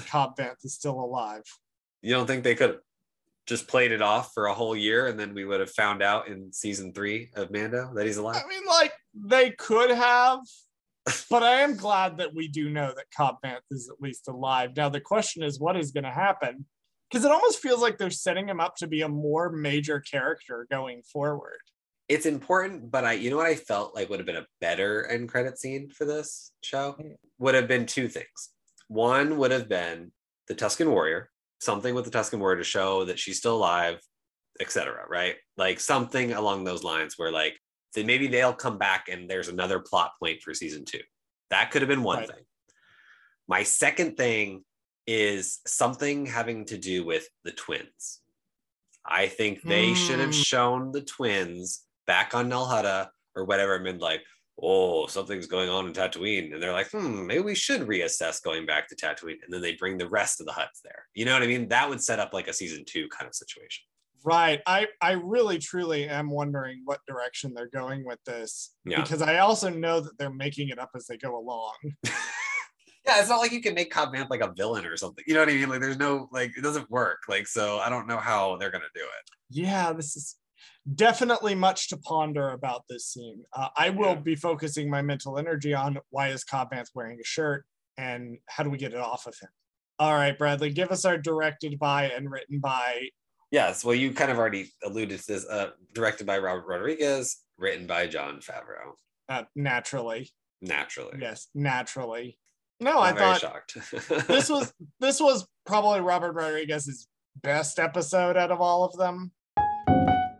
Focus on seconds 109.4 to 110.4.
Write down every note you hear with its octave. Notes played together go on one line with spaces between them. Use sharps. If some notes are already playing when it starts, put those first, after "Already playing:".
G#5
G#1 F#2 F3 F#5
F#5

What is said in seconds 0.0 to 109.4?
Cobb Vanth is still alive. You don't think they could have just played it off for a whole year, and then we would have found out in season three of Mando that he's alive? I mean, like they could have, but I am glad that we do know that Cobb Vanth is at least alive. Now the question is, what is going to happen? Because it almost feels like they're setting him up to be a more major character going forward. It's important, but I, you know what I felt like would have been a better end credit scene for this show would have been two things. One would have been the Tusken Warrior, something with the Tusken Warrior to show that she's still alive, etc. Right? Like something along those lines where like then maybe they'll come back and there's another plot point for season two. That could have been one Right. thing. My second thing is something having to do with the twins. I think they should have Hmm. shown the twins back on Nal Hutta or whatever, and been like, oh, something's going on in Tatooine. And they're like, hmm, maybe we should reassess going back to Tatooine. And then they bring the rest of the Hutts there. You know what I mean? That would set up like a season two kind of situation. Right. I I really truly am wondering what direction they're going with this Yeah. because I also know that they're making it up as they go along. Yeah, it's not like you can make Cobb Vanth like a villain or something. You know what I mean? Like, there's no, like, it doesn't work. Like, so I don't know how they're going to do it. Yeah, this is definitely much to ponder about this scene. Uh, I will Yeah. be focusing my mental energy on why is Cobb Vanth wearing a shirt and how do we get it off of him. All right, Bradley, give us our directed by and written by. Yes. Well, you kind of already alluded to this. Uh, directed by Robert Rodriguez, written by Jon Favreau. Uh, naturally, Naturally. yes, naturally. No, I'm I thought shocked. this was this was probably Robert Rodriguez's best episode out of all of them.